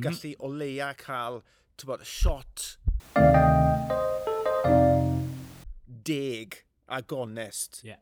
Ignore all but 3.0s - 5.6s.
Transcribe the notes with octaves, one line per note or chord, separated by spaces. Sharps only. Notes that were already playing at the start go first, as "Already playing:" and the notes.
D2 C3 D#3 A3 C4 D5 F5
D#5 G5
C5 D#5
A4
C5 D#5
F2 C3 F3 C4 D#4 D5 F5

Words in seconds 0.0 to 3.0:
gallu o leia cael bod, shot